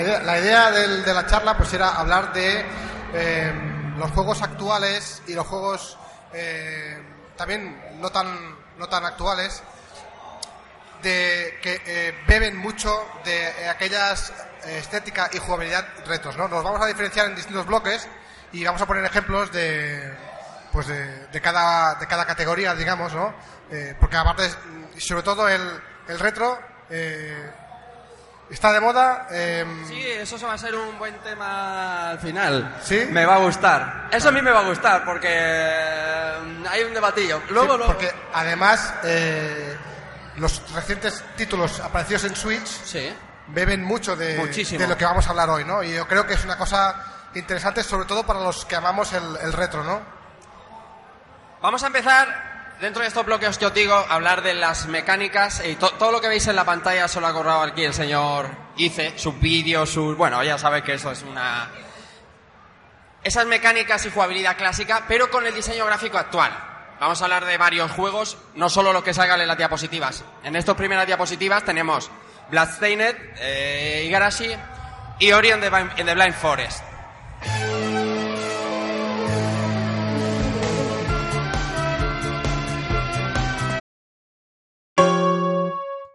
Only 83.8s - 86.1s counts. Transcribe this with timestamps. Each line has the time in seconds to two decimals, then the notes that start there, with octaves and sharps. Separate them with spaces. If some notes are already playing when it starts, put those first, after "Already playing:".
84.98 F3 G4 C#5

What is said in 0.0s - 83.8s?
idea, la idea del- de la charla pues era hablar de eh, los juegos actuales y los juegos eh, también no tan, no tan actuales de que eh, beben mucho de aquellas estética y jugabilidad retos, ¿no? Nos vamos a diferenciar en distintos bloques y vamos a poner ejemplos de pues de, de cada de cada categoría, digamos, ¿no? Eh, porque aparte sobre todo el, el retro eh, está de moda. eh, Sí, eso se va a ser un buen tema al final. ¿Sí? Me va a gustar. Eso a mí me va a gustar porque eh, hay un debatillo. Luego, Sí, luego. Porque además eh, los recientes títulos aparecidos en Switch Sí. beben mucho de, Muchísimo. de lo que vamos a hablar hoy, ¿no? Y yo creo que es una cosa interesante, sobre todo para los que amamos el, el retro, ¿no? Vamos a empezar, dentro de estos bloques que os digo, hablar de las mecánicas y to- todo lo que veis en la pantalla se lo ha corrado aquí el señor Ice, sus vídeos, sus... Bueno, ya sabéis que eso es una... Esas mecánicas y jugabilidad clásica, pero con el diseño gráfico actual. Vamos a hablar de varios juegos, no solo los que salgan en las diapositivas. En estas primeras diapositivas tenemos Bloodstained, eh, Igarashi, y Ori and the Blind Forest.